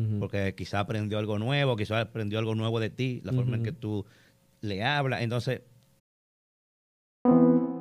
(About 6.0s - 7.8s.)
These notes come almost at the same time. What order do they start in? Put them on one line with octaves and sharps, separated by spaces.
B3 C4 E3